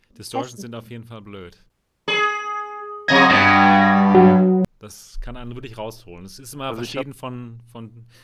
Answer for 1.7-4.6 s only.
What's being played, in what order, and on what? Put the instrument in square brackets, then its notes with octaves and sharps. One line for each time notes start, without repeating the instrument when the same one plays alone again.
[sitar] G#4
[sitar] F#2 C3 D#5 [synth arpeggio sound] G#6 A#6
[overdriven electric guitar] G2 [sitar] B2
[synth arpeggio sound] F#3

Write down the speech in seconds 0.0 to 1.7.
Distortions sind auf jeden Fall blöd.